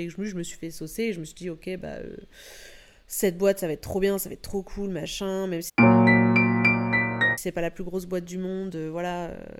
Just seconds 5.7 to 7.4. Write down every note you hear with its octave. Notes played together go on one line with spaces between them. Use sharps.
A#2 F#3 D7
B6
D7
D7
B6
A#6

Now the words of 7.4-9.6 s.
c'est pas la plus grosse boîte du monde, euh, voilà, euh,